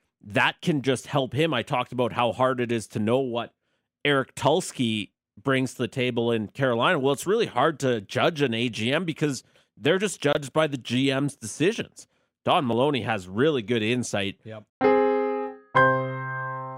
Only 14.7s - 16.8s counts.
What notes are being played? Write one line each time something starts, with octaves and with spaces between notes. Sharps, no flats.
C4 G#4
C3 C5 C6 G6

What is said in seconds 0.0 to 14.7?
that can just help him. I talked about how hard it is to know what Eric Tulsky brings to the table in Carolina. Well, it's really hard to judge an AGM because they're just judged by the GM's decisions. Don Maloney has really good insight Yep.